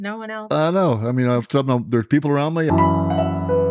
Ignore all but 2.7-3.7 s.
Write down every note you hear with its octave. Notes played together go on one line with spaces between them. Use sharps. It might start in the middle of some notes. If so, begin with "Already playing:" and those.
Already playing: F#2 E3 A5
B5
F#5
E5
B4